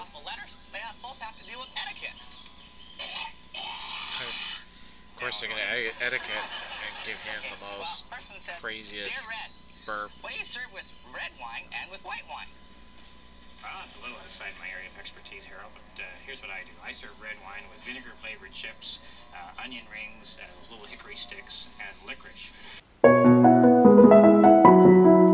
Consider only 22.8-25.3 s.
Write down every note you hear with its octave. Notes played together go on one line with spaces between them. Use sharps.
B2 C#5
B2
E4 F#5
B3
G#3 B4
B4
G#3
E5
E4 E5
E4 F#5
F#3 B5
F#3
E4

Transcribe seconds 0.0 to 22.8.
Of course, they're gonna ed- etiquette and give him the most craziest burp. what do you serve with red wine and with white wine? Well, it's a little outside my area of expertise, Harold, but uh, here's what I do. I serve red wine with vinegar-flavored chips, uh, onion rings, uh, those little hickory sticks, and licorice.